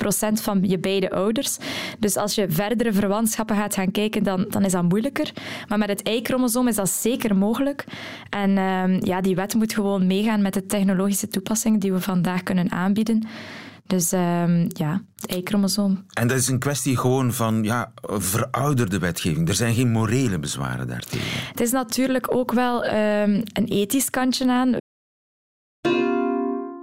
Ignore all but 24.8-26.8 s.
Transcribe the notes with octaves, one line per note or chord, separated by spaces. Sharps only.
B3 C#4 F4 G4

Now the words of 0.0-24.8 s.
van je beide ouders. Dus als je verdere verwantschappen gaat gaan kijken, dan, dan is dat moeilijker. Maar met het Y-chromosoom is dat zeker mogelijk. En ehm, ja, die wet moet gewoon meegaan met de technologische toepassingen die we vandaag kunnen aanbieden. Dus ehm, ja, het Y-chromosoom. En dat is een kwestie gewoon van ja, verouderde wetgeving. Er zijn geen morele bezwaren daartegen. Het is natuurlijk ook wel ehm, een ethisch kantje aan.